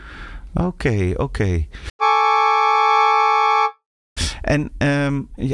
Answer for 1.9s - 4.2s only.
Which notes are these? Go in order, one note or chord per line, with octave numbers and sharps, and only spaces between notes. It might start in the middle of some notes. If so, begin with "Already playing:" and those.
A4 G#5 C#6 D6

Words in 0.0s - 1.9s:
Oké, oké.